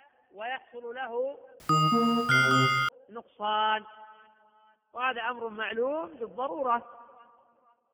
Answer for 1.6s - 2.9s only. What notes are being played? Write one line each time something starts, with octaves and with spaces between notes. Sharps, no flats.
D#3 D#6
A#3
C3 F6 F#6 C7
D#6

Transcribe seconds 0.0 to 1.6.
ويحصل له